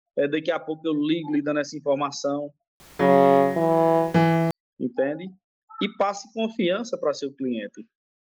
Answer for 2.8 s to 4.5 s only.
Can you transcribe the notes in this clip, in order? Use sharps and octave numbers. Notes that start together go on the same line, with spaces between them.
C#3 F#3
E3
E3